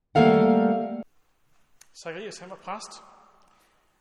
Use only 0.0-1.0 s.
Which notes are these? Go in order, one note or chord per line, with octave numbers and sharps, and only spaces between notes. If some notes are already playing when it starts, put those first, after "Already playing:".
G3 A3 A#3 A4 F5 F#5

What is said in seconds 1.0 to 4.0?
Zacharias, han var præst.